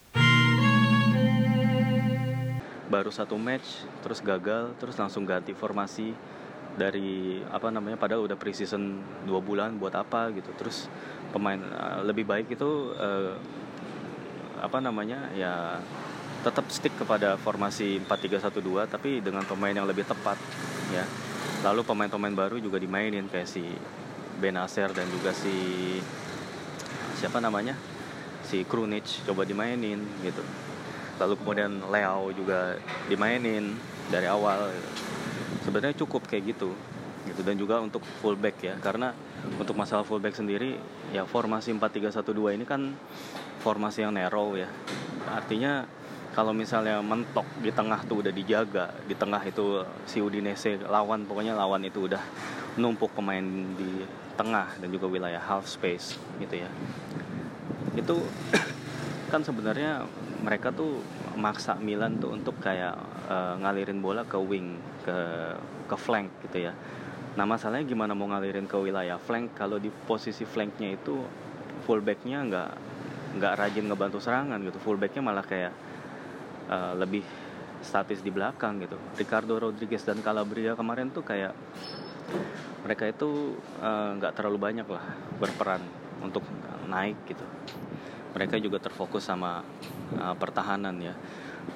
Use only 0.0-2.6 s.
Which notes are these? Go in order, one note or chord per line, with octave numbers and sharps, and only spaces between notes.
B2 D#3 A#3 F#4 A#4 C6
G#3 A3 C#5
C4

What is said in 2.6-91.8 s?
baru satu match terus gagal terus langsung ganti formasi dari apa namanya padahal udah preseason dua bulan buat apa gitu terus pemain uh, lebih baik itu uh, apa namanya ya tetap stick kepada formasi 4-3-1-2 tapi dengan pemain yang lebih tepat ya. Lalu pemain-pemain baru juga dimainin kayak si Benacer dan juga si siapa namanya? Si Krunic coba dimainin gitu. Lalu kemudian Leo juga dimainin dari awal. Gitu. sebenarnya cukup kayak gitu gitu. Dan juga untuk fullback ya karena untuk masalah fullback sendiri ya formasi 4-3-1-2 ini kan formasi yang narrow ya. Artinya kalau misalnya mentok di tengah tuh udah dijaga di tengah itu si Udinese lawan pokoknya lawan itu udah numpuk pemain di tengah dan juga wilayah half space gitu ya. Itu kan sebenarnya mereka tuh maksa Milan tuh untuk kayak uh, ngalirin bola ke wing ke ke flank gitu ya. Nah masalahnya gimana mau ngalirin ke wilayah flank kalau di posisi flanknya itu fullbacknya nggak nggak rajin ngebantu serangan gitu. Fullbacknya malah kayak uh, lebih statis di belakang gitu. Ricardo Rodriguez dan Calabria kemarin tuh kayak mereka itu eh, nggak uh, terlalu banyak lah berperan untuk naik gitu. Mereka juga terfokus sama uh, pertahanan ya.